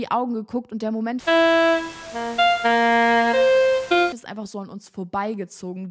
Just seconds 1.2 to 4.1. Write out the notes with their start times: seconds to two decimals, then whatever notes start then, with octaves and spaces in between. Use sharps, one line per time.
1.27 E4
2.14 A#3
2.39 F5
2.65 A#3
3.33 C5
3.91 F4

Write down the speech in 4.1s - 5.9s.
ist einfach so an uns vorbeigezogen,